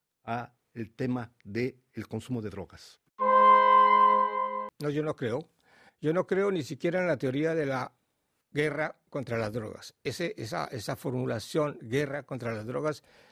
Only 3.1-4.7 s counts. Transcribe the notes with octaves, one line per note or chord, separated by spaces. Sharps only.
G#3 C5 B5 C6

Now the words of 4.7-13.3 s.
No, yo no creo. Yo no creo ni siquiera en la teoría de la guerra contra las drogas. Esa, esa formulación, guerra contra las drogas,